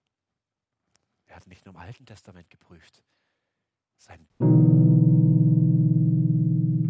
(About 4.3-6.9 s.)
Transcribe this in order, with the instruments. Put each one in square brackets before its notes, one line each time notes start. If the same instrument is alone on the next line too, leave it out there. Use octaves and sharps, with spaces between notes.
[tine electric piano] B2 D3 E3 F#3 D#4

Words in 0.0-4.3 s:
Er hat nicht nur im Alten Testament geprüft. Sein